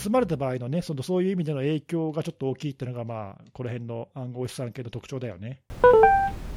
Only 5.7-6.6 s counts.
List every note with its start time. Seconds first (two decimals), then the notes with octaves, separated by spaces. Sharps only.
5.84 B4
5.93 A4
6.03 G5